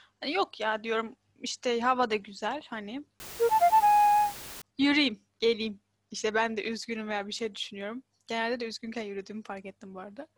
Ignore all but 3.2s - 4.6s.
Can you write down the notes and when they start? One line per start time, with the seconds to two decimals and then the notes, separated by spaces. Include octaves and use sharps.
3.40 A#4
3.50 A5
3.61 F5
3.71 A5
3.82 G#5